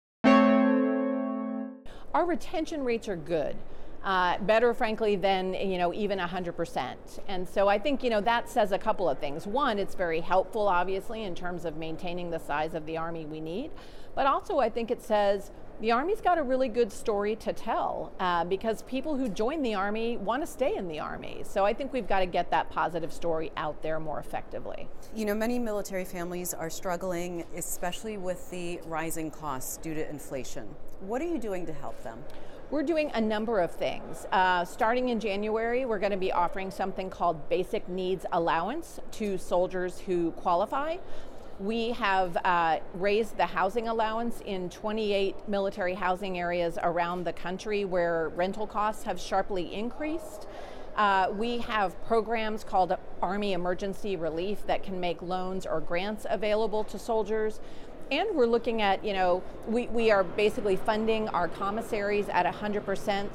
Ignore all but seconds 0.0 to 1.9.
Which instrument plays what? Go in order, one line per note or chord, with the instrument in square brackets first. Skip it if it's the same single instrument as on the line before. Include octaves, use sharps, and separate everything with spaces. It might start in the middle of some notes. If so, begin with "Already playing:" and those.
[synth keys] A3 C4 C#5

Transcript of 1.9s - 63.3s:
Our retention rates are good. Uh, better, frankly, than you know even 100%. And so I think you know that says a couple of things. One, it's very helpful, obviously, in terms of maintaining the size of the army we need. But also, I think it says the Army's got a really good story to tell uh, because people who join the Army want to stay in the Army. So I think we've got to get that positive story out there more effectively. You know, many military families are struggling, especially with the rising costs due to inflation. What are you doing to help them? We're doing a number of things. Uh, starting in January, we're going to be offering something called Basic Needs Allowance to soldiers who qualify. We have uh, raised the housing allowance in 28 military housing areas around the country where rental costs have sharply increased. Uh, we have programs called Army Emergency Relief that can make loans or grants available to soldiers. And we're looking at, you know, we, we are basically funding our commissaries at 100%